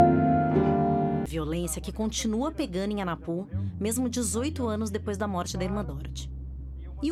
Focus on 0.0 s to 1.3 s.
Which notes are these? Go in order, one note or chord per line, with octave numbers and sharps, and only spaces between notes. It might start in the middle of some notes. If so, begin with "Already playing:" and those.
Already playing: D#2 D#3 A3 C4 F4 F5
D#2 D3 G3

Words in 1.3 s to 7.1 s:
violência que continua pegando em Anapu, mesmo 18 anos depois da morte da irmã Dorothy. E